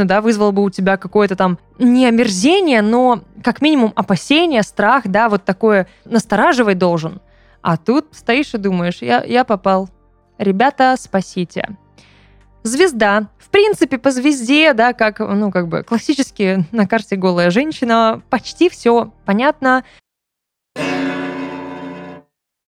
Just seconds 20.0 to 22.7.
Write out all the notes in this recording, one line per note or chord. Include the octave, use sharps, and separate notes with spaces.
F2 D3 B3